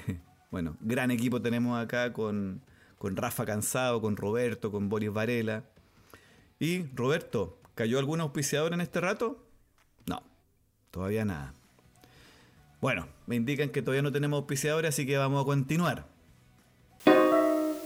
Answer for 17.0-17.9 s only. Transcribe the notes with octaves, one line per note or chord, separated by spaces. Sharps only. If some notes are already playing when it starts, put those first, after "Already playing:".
D#4 F#4 C5
E5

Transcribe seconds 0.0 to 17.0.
bueno, gran equipo tenemos acá con, con Rafa Cansado, con Roberto, con Boris Varela. Y Roberto, ¿cayó algún auspiciador en este rato? No, todavía nada. Bueno, me indican que todavía no tenemos auspiciadores, así que vamos a continuar.